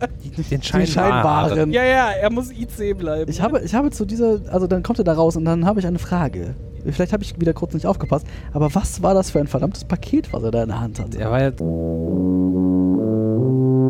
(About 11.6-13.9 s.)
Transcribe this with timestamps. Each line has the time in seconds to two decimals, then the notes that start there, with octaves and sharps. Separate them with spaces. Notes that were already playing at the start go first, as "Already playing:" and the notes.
Already playing: E2
12.08 F#2
12.51 F#2
12.95 A2
13.38 C3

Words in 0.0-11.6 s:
den Schein, Den Schein wahren. Ja, ja, er muss IC bleiben. Ich habe, ich habe zu dieser, also dann kommt er da raus und dann habe ich eine Frage. Vielleicht habe ich wieder kurz nicht aufgepasst, aber was war das für ein verdammtes Paket, was er da in der Hand hatte? War jetzt.